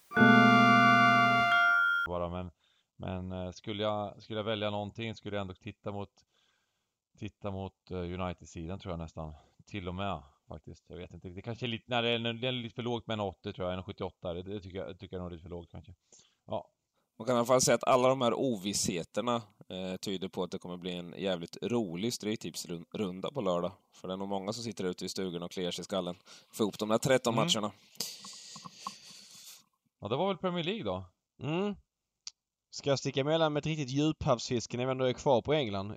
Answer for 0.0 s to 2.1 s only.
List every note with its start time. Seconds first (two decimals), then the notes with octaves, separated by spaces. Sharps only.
0.17 B2 G#3 A3 F5 D6 F#6
1.52 F6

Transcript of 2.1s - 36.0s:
bara men Men eh, skulle jag, skulle jag välja någonting skulle jag ändå titta mot Titta mot eh, United-sidan tror jag nästan. Till och med faktiskt. Jag vet inte. Det kanske är lite, nej det är, lite för lågt med en 80 tror jag. En 78. Det, det tycker jag, tycker jag nog är lite för lågt kanske. Ja. Man kan i alla fall säga att alla de här ovissheterna eh, tyder på att det kommer bli en jävligt rolig Stryktipsrunda på lördag. För det är nog många som sitter ute i stugan och kliar sig i skallen. Få ihop de där 13 Mm. matcherna. Ja, det var väl Premier League då? Mm. Ska jag sticka emellan med ett riktigt djuphavsfiske när vi ändå är kvar på England?